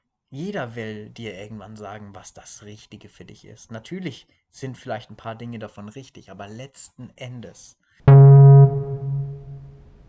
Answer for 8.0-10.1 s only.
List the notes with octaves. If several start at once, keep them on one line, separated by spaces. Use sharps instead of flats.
C#3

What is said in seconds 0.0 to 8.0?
jeder will dir irgendwann sagen, was das Richtige für dich ist. Natürlich sind vielleicht ein paar Dinge davon richtig, aber letzten Endes